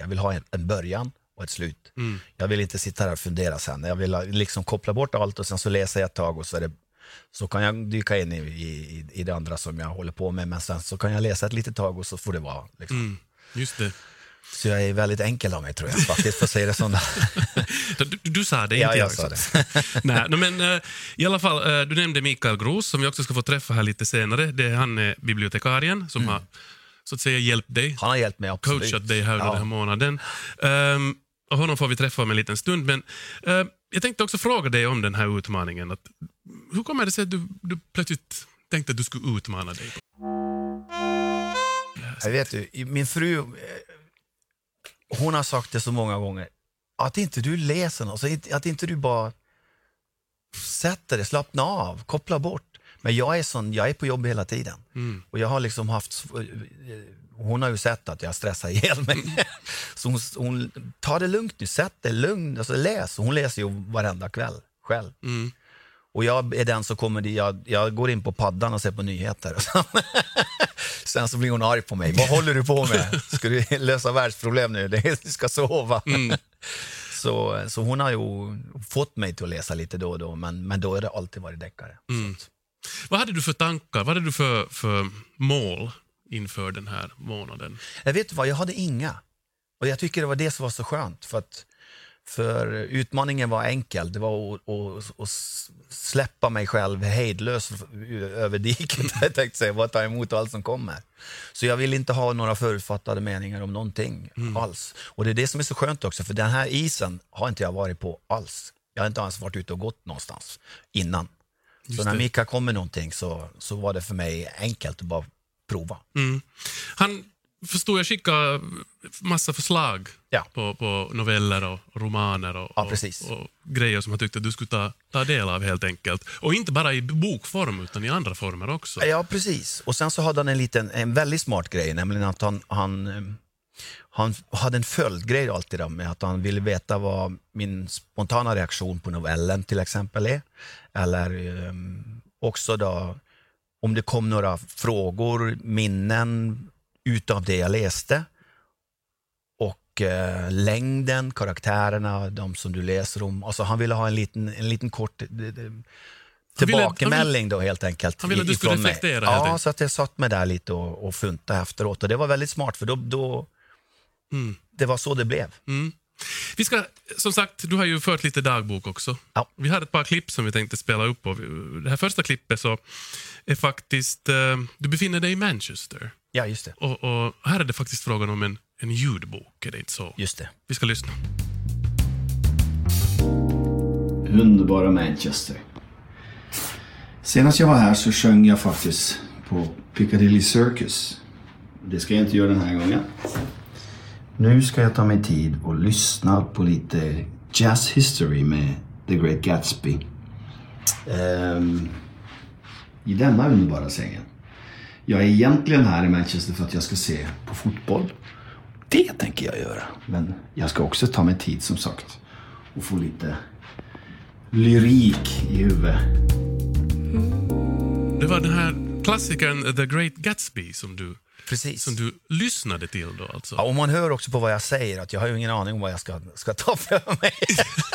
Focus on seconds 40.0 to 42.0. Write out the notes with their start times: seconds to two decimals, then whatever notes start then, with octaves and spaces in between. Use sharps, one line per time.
40.15 C#2
40.92 C#2 F4
41.54 C5